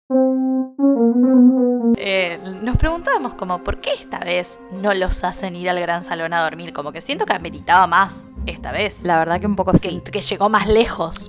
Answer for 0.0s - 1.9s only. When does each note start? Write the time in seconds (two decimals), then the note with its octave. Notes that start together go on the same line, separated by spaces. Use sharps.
0.10 C4
0.78 C#4
0.95 A#3
1.11 B3
1.23 C4
1.33 B3
1.46 C4
1.57 B3
1.79 A#3